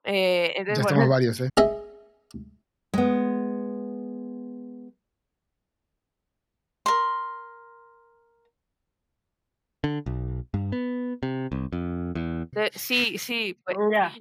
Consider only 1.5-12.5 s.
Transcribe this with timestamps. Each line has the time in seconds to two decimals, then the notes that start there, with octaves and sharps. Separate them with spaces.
1.57 G#4 D#5 E5
2.94 G#3 B3
6.86 A#4 C6
9.84 D3
10.06 B1
10.54 G2
10.72 B3
11.23 C3
11.52 C2
11.72 F2
12.15 E2